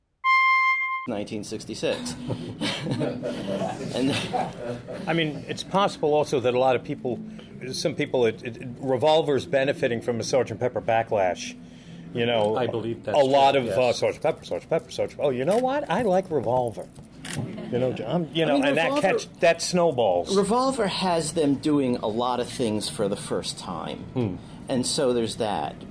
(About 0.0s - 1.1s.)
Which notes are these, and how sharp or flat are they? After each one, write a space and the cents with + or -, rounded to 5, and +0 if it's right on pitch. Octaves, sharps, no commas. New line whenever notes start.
C6 +10